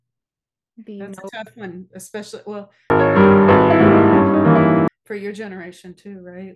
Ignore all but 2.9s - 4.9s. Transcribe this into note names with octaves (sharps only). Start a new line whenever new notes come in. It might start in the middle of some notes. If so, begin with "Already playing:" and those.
Already playing: G#1 A#4
C#5
G2 G3 A#4
G#1 B4
E4
G#2 G3 A#3
D#4
G2 C#4
D#4
E3 A#3
E4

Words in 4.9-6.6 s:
for your generation too, right?